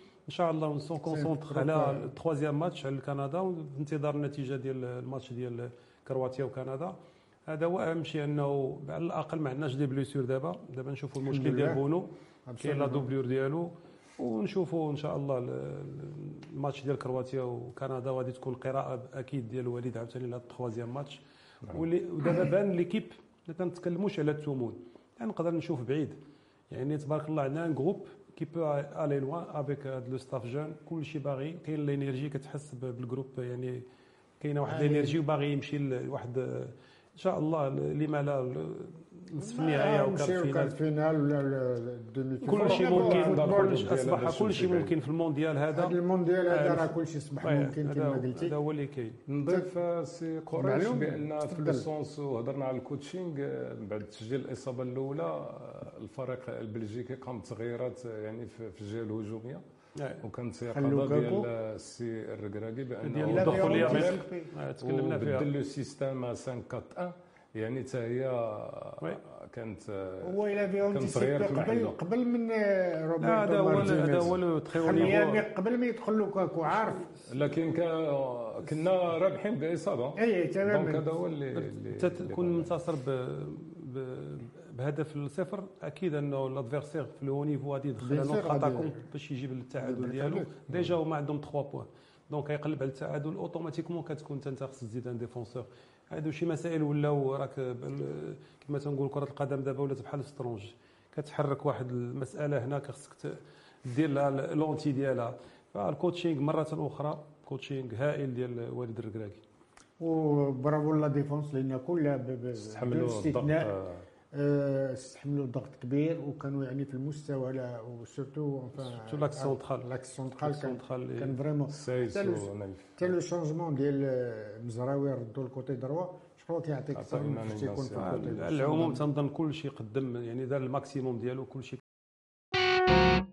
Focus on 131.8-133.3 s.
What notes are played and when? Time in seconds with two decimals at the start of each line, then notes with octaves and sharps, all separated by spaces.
132.54 F#4 G4 F#5
132.88 C#2 F3 F#3 A#3 A#5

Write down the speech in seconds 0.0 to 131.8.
ان شاء الله نسو on concentre على ال troisième match على كندا وفي انتظار النتيجة ديال الماتش ديال كرواتيا وكندا. هذا هو أهم شيء أنه على الأقل ما عندناش des blessures دابا. دابا نشوفوا المشكل ديال. بونو. كاين لا. doubleur ديالو. ونشوفوا إن شاء الله ال- ال- الماتش ديال كرواتيا وكندا غادي تكون قراءة أكيد ديال وليد عاوتاني لهذا ال troisième match. واللي- ودابا بان l'équipe ما تنتكلموش على الثمون يعني نقدر نشوف بعيد. يعني تبارك الله عندنا un groupe qui peut aller loin avec هاد le staff jeune كلشي باغي. كاين l'énergie كتحس بال groupe يعني كاينة واحد. l'énergie وباغي يمشي لواحد إن شاء الله لما لا نصف النهائي أو كارت فينال ولا كل شيء ممكن أصبح كل شيء ممكن في المونديال هذا. هذا المونديال هذا آه، راه كل شيء أصبح آه، ممكن كما قلتي. هذا هو اللي كاين. نضيف سي قريش معلوم. بأن في تفضل. لو سونس وهضرنا على الكوتشينغ آه، بعد تسجيل الإصابة الأولى الفريق البلجيكي قام بتغييرات يعني في في الجهة الهجومية. آه. وكانت خلوا يقظه كاكو. ديال السي الركراكي بانه آه، تكلمنا فيها وبدل لو سيستيم 5 4 1 يعني حتى هي وي. كانت آه، هو إلى فيهم قبل. قبل من آه، روبرتو لا هذا هو. هذا هو لو تخي أو خليه نيفو قبل ما يدخل لوكاكو عارف لكن كنا رابحين بإصابة اي تماما. دونك هذا هو اللي تكون منتصر. ب... بهدف الصفر أكيد أنه لادفيرسير في لو نيفو غادي يدخل غادي- اتاكون باش يجيب التعادل ديالو. déjà هما عندهم 3 points. donc يقلب على التعادل automatiquement كتكون أنت خصك تزيد un défenseur. هادو شي مسائل ولاو راك كما تنقول كرة القدم دابا ولات بحال السترونج كتحرك واحد المسألة هناك خصك دير لها l'anti ديالها. فال coaching مرة أخرى coaching هائل ديال وليد الركراكي. و bravo la défense لأن كلها ب- استحملوا آه، استحملوا ضغط كبير وكانوا يعني في المستوى لا و surtout surtout l'axe central. l'axe central كان كان vraiment. سايس حتى le- changement ديال آه، مزراوي ردوا ال côté droit. jeu كيعطيك أكثر من فاش تيكون في. ال côté على العموم تنظن كل شيء قدم يعني دار ال maximum ديالو كل شيء